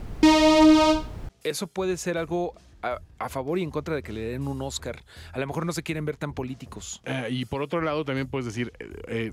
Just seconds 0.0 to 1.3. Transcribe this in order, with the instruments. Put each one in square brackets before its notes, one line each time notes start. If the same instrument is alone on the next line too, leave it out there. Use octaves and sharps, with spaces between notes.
[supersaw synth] D#4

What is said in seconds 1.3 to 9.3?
eso puede ser algo a, a favor y en contra de que le den un Oscar. A lo mejor no se quieren ver tan políticos. Eh, y por otro lado, también puedes decir, eh, eh,